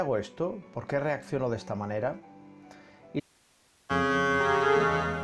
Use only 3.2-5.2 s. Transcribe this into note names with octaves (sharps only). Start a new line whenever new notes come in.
F2 C#3
G4 A#5
G#4 A4
E2 G#3